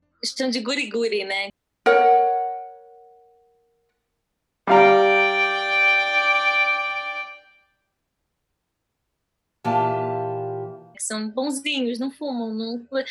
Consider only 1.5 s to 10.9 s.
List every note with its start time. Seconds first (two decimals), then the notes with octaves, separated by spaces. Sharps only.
1.86 A#4 C#5 F#5
4.67 G3 D5 F5 G5 A#5
9.64 A#2 E3 F4 G4 A5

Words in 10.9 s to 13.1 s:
Que são bonzinhos, não fumam. Não...